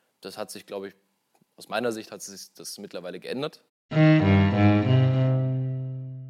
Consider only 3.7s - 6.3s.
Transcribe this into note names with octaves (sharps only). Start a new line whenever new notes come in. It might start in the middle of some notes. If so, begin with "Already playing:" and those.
D#3
G2
G#2
C3